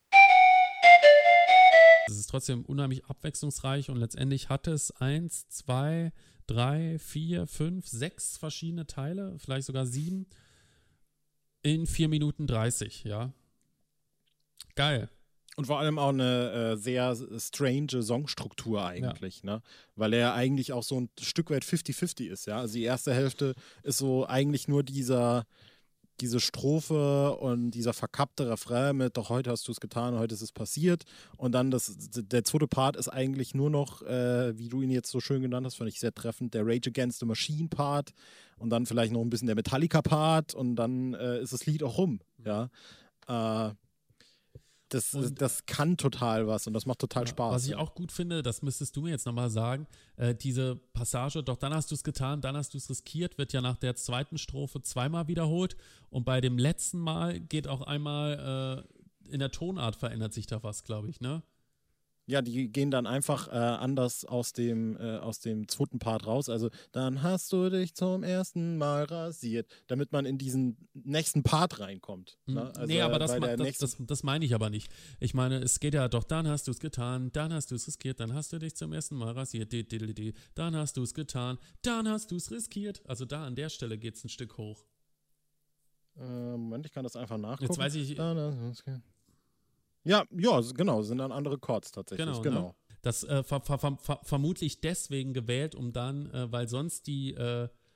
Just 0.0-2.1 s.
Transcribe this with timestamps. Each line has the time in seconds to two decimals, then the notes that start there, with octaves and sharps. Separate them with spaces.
0.13 G5
0.28 F#5
0.83 F5
1.02 D5
1.24 F5
1.47 F#5
1.71 E5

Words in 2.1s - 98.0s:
Es ist trotzdem unheimlich abwechslungsreich und letztendlich hat es eins, zwei, drei, vier, fünf, sechs verschiedene Teile, vielleicht sogar sieben in vier Minuten dreißig. ja. Geil. Und vor allem auch eine äh, sehr strange Songstruktur eigentlich, ja. ne? Weil er eigentlich auch so ein Stück weit 50-50 ist, ja. Also die erste Hälfte ist so eigentlich nur dieser, diese Strophe und dieser verkappte Refrain mit doch heute hast du es getan, heute ist es passiert. Und dann das, der zweite Part ist eigentlich nur noch, äh, wie du ihn jetzt so schön genannt hast, fand ich sehr treffend, der Rage Against the Machine Part und dann vielleicht noch ein bisschen der Metallica Part und dann äh, ist das Lied auch rum, ja. Äh, das, und, das kann total was und das macht total ja, Spaß. Was ich auch gut finde, das müsstest du mir jetzt nochmal sagen, äh, diese Passage, doch dann hast du es getan, dann hast du es riskiert, wird ja nach der zweiten Strophe zweimal wiederholt und bei dem letzten Mal geht auch einmal äh, in der Tonart verändert sich da was, glaube ich, ne? Ja, die gehen dann einfach äh, anders aus dem, äh, aus dem zweiten Part raus. Also, dann hast du dich zum ersten Mal rasiert, damit man in diesen nächsten Part reinkommt. Mhm. Ne? Also, nee, aber das, das, das, das, meine ich aber nicht. Ich meine, es geht ja doch, dann hast du es getan, dann hast du es riskiert, dann hast du dich zum ersten Mal rasiert, dann hast du es getan, dann hast du es riskiert. Also da an der Stelle geht es ein Stück hoch. Äh, Moment, ich kann das einfach nachgucken. Jetzt weiß ich. Dann, ja, ja, genau, sind dann andere Chords tatsächlich. Genau. genau. Ne? Das äh, ver ver ver vermutlich deswegen gewählt, um dann, äh, weil sonst die äh,